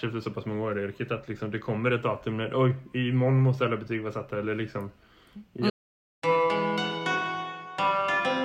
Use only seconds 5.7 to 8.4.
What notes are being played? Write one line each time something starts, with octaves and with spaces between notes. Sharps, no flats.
E3
G#3
F#5
F#4
G3
F4
C4